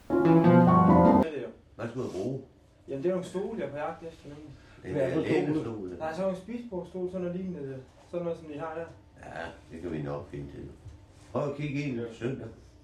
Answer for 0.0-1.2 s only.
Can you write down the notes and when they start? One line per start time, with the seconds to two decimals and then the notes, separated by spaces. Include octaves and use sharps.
0.10 C#4 F4
0.25 E3
0.44 B2 F3
0.66 G1 F#5 C#6
0.88 F1 D4 B5
1.05 F1 C2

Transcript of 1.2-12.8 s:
med det jo. Hvad skal du bruge? Jamen, det er nogle stole, jeg er på jagt efter. nemlig. Det er en stole. Nej, så er nogle spisebordstol, sådan noget lignende. Sådan noget, som de har der. Ja, det kan vi nok finde til. Prøv at kigge ind søndag.